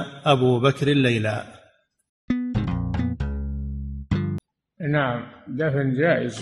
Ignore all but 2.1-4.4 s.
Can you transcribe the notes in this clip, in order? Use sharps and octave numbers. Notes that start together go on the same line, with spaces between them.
B3
D#1 G#2 C3 D#3
A#1 F2
F2 A#2 B3
C#2 C#3
G2 D3 D#3 F3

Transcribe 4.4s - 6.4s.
نعم دفن جائز